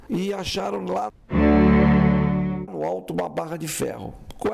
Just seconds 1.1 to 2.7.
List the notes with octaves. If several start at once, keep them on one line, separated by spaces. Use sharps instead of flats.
D2 D3 F#3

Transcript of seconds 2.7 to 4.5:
no alto uma barra de ferro. Com